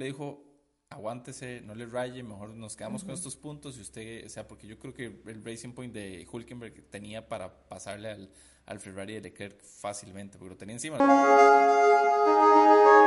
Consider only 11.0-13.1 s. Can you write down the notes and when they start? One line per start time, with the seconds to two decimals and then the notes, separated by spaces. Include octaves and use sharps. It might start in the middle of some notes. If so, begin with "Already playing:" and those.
Already playing: C#4
11.08 F5
11.23 G#4
11.37 F5
11.52 F5
11.67 F5
11.82 G#4
11.96 G#4
12.11 G#4
12.26 D#4
12.41 G#4
12.55 D#4
12.69 G#4
12.85 C#5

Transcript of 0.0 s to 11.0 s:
dijo, aguántese, no le raye, mejor nos quedamos con estos puntos y usted, o sea, porque yo creo que el Racing Point de Hulkenberg tenía para pasarle al, al Ferrari de Leclerc fácilmente, porque lo tenía encima,